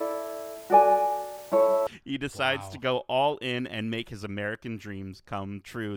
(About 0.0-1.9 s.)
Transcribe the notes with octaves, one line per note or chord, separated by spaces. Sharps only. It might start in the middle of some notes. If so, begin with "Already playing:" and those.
Already playing: E4 A4 D5
F#4 A4 D5 G#5
E4 A4 C#5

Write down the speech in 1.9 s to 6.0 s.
he decides Wow. to go all in and make his American dreams come true.